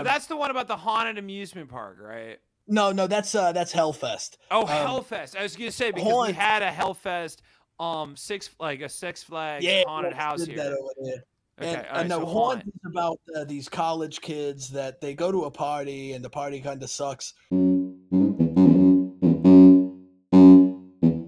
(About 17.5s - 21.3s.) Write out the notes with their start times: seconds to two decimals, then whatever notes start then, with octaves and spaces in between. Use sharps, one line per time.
17.51 F#2
18.12 F#2
18.21 G#2
18.39 E2
18.56 F#2
18.66 E2
18.75 F#2
19.22 F#2
19.26 E2
19.44 F#2
20.32 F#2
21.02 E2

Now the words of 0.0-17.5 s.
um, that's the one about the haunted amusement park, right? no no that's uh that's hellfest Oh, Um, Hellfest. I was gonna say because we had a Hellfest, um, six like a Six Flags yeah haunted house here. that over there. Okay, and, right, and the so Haunt. is about uh, these college kids that they go to a party and the party kind of sucks